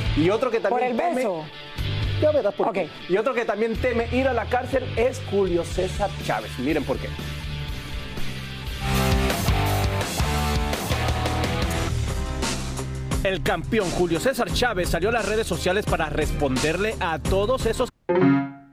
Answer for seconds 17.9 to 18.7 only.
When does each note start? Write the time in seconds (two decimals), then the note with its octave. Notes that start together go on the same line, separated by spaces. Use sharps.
18.09 F3
18.15 F#3
18.21 C#3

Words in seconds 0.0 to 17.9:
Y otro que ¿Por también el teme- beso? Ya verás por qué. Y otro que también teme ir a la cárcel es Julio César Chávez. Miren por qué. El campeón Julio César Chávez salió a las redes sociales para responderle a todos esos